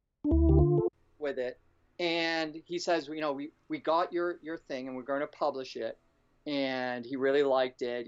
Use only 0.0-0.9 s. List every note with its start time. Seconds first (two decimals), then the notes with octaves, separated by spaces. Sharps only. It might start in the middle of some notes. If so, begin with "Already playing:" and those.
0.24 D4
0.31 D2 E4
0.49 D3 G4
0.59 F4
0.78 A4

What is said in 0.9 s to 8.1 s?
with it, and he says, you know, we, we got your your thing and we're going to publish it. And he really liked it.